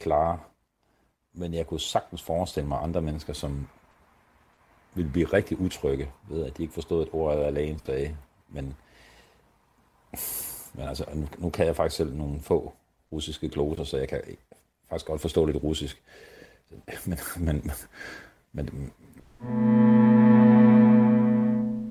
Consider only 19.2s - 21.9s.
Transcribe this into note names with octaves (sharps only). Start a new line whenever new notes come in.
B2 A3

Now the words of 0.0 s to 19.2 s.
klare. Men jeg kunne sagtens forestille mig andre mennesker, som ville blive rigtig utrygge ved, at de ikke forstod et ord af lægens dage. Men men altså, nu, nu kan jeg faktisk selv nogle få russiske gloser, så jeg kan faktisk godt forstå lidt russisk. Men, men, men,